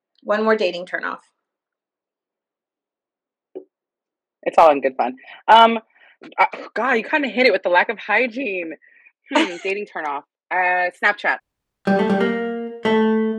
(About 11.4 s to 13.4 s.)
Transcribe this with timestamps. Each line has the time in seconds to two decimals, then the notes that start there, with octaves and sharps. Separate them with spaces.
11.87 G3
11.99 A3
12.10 G3
12.20 A#3
12.85 A3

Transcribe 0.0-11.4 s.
One more dating turn off. It's all in good fun. Um, God, you kind of hit it with the lack of hygiene. Hmm, dating turn off. Uh, Snapchat.